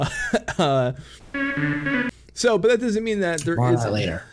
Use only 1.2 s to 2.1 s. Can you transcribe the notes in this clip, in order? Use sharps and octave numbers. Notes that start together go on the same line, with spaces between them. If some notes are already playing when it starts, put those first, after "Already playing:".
C#4
D3
C#4
B3